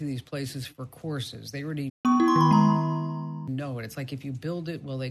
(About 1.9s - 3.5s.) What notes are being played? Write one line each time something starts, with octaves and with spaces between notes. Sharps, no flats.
B3 C#6
E4
C6
D#3 B5
G#3 A#5